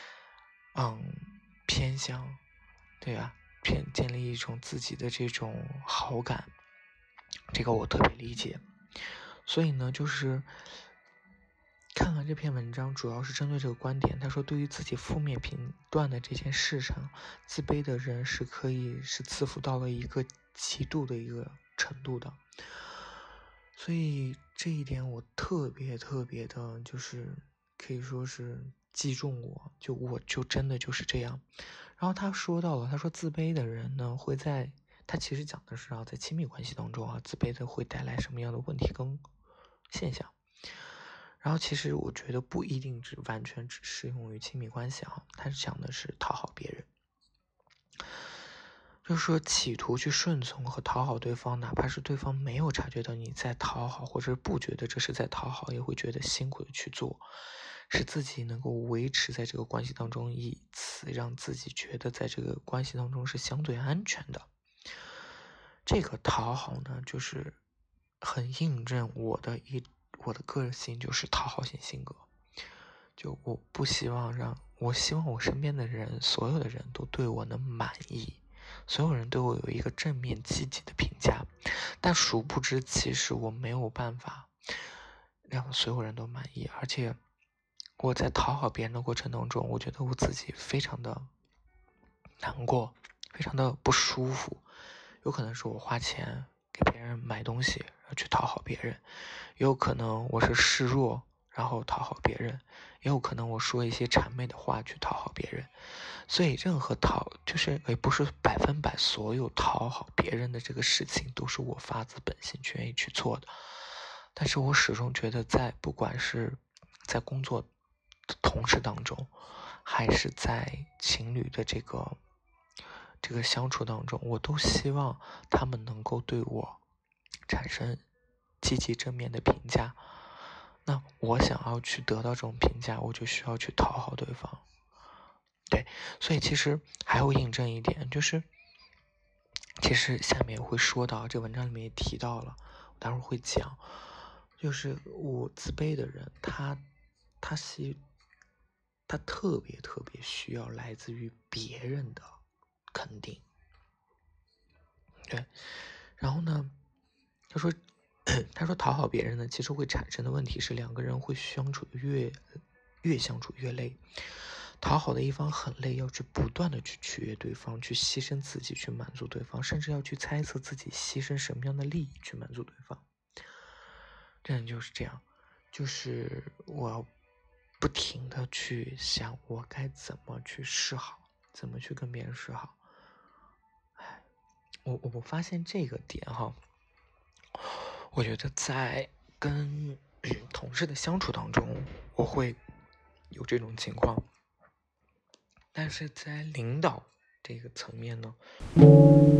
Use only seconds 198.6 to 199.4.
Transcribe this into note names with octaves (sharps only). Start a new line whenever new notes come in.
D3 E3 C#4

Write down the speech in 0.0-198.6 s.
嗯偏向，对啊。偏建立一种自己的这种好感，这个我特别理解。所以呢，就是看完这篇文章，主要是针对这个观点。他说，对于自己负面评断的这件事上，自卑的人是可以是自负到了一个极度的一个程度的。所以这一点我特别特别的，就是可以说是。击中我，就我就真的就是这样。然后他说到了，他说自卑的人呢，会在他其实讲的是啊，在亲密关系当中啊，自卑的会带来什么样的问题跟现象。然后其实我觉得不一定只完全只适用于亲密关系啊，他讲的是讨好别人。就是说，企图去顺从和讨好对方，哪怕是对方没有察觉到你在讨好，或者不觉得这是在讨好，也会觉得辛苦的去做，使自己能够维持在这个关系当中，以此让自己觉得在这个关系当中是相对安全的。这个讨好呢，就是很印证我的一我的个性，就是讨好型性格。就我不希望让我希望我身边的人，所有的人都对我能满意。所有人对我有一个正面积极的评价，但殊不知，其实我没有办法让所有人都满意。而且，我在讨好别人的过程当中，我觉得我自己非常的难过，非常的不舒服。有可能是我花钱给别人买东西，然后去讨好别人；也有可能我是示弱。然后讨好别人，也有可能我说一些谄媚的话去讨好别人，所以任何讨就是也不是百分百所有讨好别人的这个事情都是我发自本心去愿意去做的。但是我始终觉得，在不管是在工作的同事当中，还是在情侣的这个这个相处当中，我都希望他们能够对我产生积极正面的评价。那我想要去得到这种评价，我就需要去讨好对方，对，所以其实还会印证一点，就是其实下面会说到，这文章里面也提到了，我待会儿会讲，就是我自卑的人，他他是他特别特别需要来自于别人的肯定，对，然后呢，他说。他说：“讨好别人呢，其实会产生的问题是，两个人会相处越越相处越累。讨好的一方很累，要去不断的去取悦对方，去牺牲自己去满足对方，甚至要去猜测自己牺牲什么样的利益去满足对方。这样就是这样，就是我要不停的去想，我该怎么去示好，怎么去跟别人示好。我我我发现这个点哈。”我觉得在跟同事的相处当中，我会有这种情况，但是在领导这个层面呢，